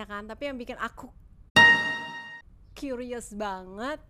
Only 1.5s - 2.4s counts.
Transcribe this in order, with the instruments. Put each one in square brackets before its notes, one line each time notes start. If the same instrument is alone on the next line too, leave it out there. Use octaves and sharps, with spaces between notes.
[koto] A#5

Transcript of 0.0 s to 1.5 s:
kan? Tapi yang bikin aku